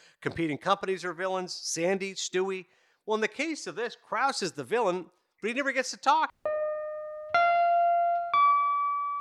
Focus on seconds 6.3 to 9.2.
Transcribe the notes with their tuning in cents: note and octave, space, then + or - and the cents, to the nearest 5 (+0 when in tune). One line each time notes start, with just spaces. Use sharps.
D#5 -35
F5 -20
D6 -35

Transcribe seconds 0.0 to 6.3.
competing companies are villains. Sandy, Stewie. Well, in the case of this, Krause is the villain, but he never gets to talk.